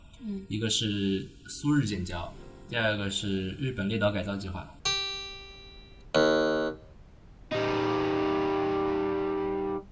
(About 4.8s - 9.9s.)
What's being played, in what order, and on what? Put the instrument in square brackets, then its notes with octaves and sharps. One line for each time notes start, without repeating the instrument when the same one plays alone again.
[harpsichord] G4
D#2
[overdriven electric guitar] G3 D#4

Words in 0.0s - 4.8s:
嗯，一个是苏日建交，第二个是日本列岛改造计划。